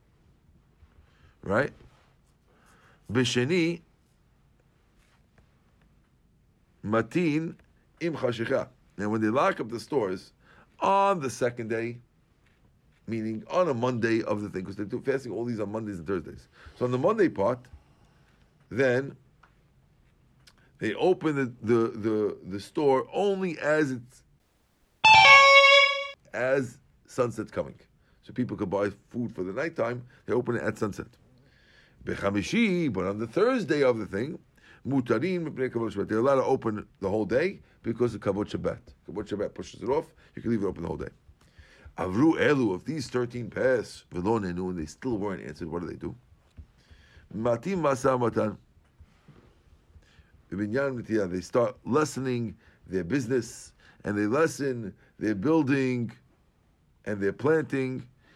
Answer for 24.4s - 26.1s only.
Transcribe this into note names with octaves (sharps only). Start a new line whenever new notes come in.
A5
G5
C#5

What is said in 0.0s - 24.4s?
Right? B'sheni, matin im chashicha. And when they lock up the stores on the second day, meaning on a Monday of the thing, because they're do- fasting all these on Mondays and Thursdays. So on the Monday part, then they open the, the, the, the store only as it's